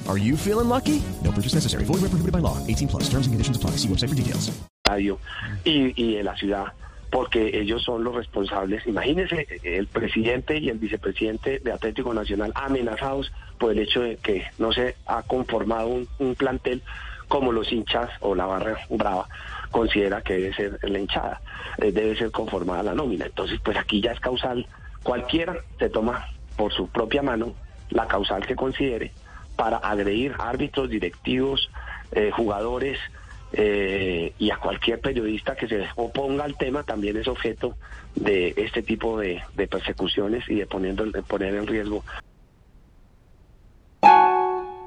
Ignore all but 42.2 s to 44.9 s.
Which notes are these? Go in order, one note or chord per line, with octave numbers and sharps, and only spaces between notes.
F#4 G#5 A5